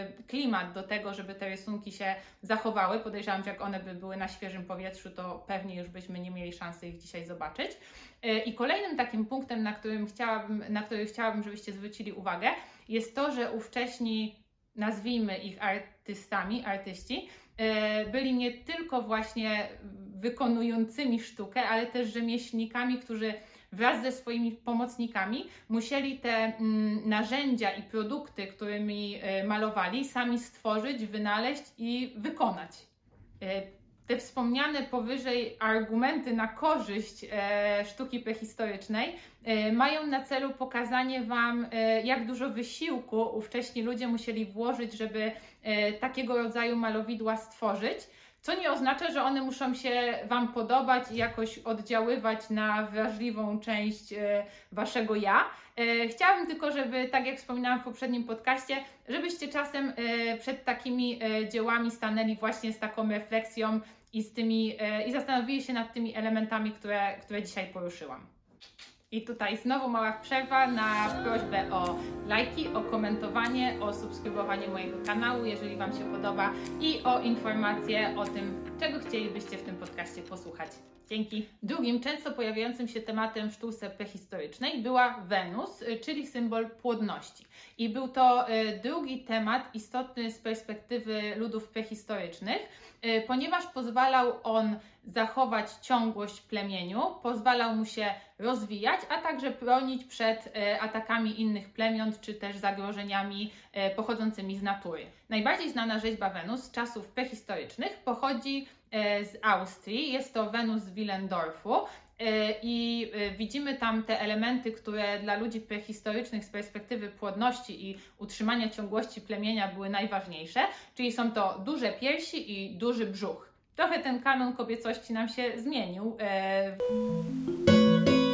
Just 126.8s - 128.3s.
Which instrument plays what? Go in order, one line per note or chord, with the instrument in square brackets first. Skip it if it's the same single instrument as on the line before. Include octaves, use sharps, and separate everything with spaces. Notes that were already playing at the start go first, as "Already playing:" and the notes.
Already playing: [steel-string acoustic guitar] B4
[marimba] A3
E3
C4
F4
[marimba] A3 [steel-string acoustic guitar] B4 C#5
[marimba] E3
[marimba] C4 [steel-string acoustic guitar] B4 C#5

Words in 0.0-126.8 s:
klimat do tego, żeby te rysunki się zachowały. Podejrzewam, że jak one by były na świeżym powietrzu, to pewnie już byśmy nie mieli szansy ich dzisiaj zobaczyć. Y, I kolejnym takim punktem, na, którym chciałabym, na który chciałabym, żebyście zwrócili uwagę, jest to, że ówcześni nazwijmy ich artystami, artyści, y, byli nie tylko właśnie wykonującymi sztukę, ale też rzemieślnikami, którzy wraz ze swoimi pomocnikami musieli te mm, narzędzia i produkty, którymi e, malowali, sami stworzyć, wynaleźć i wykonać. E, te wspomniane powyżej argumenty na korzyść e, sztuki prehistorycznej mają na celu pokazanie Wam, jak dużo wysiłku ówcześni ludzie musieli włożyć, żeby takiego rodzaju malowidła stworzyć. Co nie oznacza, że one muszą się Wam podobać i jakoś oddziaływać na wrażliwą część e, Waszego ja. E, chciałabym tylko, żeby, tak jak wspominałam w poprzednim podcaście, żebyście czasem e, przed takimi dziełami stanęli właśnie z taką refleksją i, z tymi, i zastanowili się nad tymi elementami, które, które dzisiaj poruszyłam. I tutaj znowu mała przerwa na prośbę o lajki, o komentowanie, o subskrybowanie mojego kanału, jeżeli Wam się podoba i o informacje o tym, czego chcielibyście w tym podcaście posłuchać. Dzięki. Drugim często pojawiającym się tematem w sztuce prehistorycznej była Wenus, czyli symbol płodności. I był to e, drugi temat istotny z perspektywy ludów prehistorycznych, e, ponieważ pozwalał on zachować ciągłość plemieniu, pozwalał mu się rozwijać, a także bronić przed e, atakami innych plemion czy też zagrożeniami pochodzącymi z natury. Najbardziej znana rzeźba Wenus z czasów prehistorycznych pochodzi E, z Austrii. Jest to Wenus z Willendorfu. E, I e, widzimy tam te elementy, które dla ludzi prehistorycznych z perspektywy płodności i utrzymania ciągłości plemienia były najważniejsze, czyli są to duże piersi i duży brzuch. Trochę ten kanon kobiecości nam się zmienił